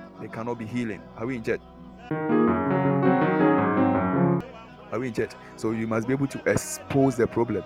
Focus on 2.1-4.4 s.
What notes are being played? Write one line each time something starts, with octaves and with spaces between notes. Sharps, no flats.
D#3
A#3 F4 G#4
F#2
C#3 F#3
C#3
F#3 C4 F#4
D#3
F#3 C#4 G#4
G#2
F#3 C4
F#2
C#3 F3